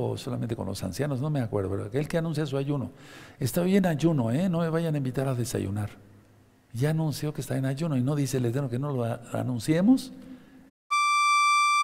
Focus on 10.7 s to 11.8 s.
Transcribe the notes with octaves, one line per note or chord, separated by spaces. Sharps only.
D6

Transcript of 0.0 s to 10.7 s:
o solamente con los ancianos, no me acuerdo, pero aquel que anuncia su ayuno, está bien ayuno, ¿eh? no me vayan a invitar a desayunar. Ya anunció que está en ayuno y no dice el Eterno que no lo anunciemos.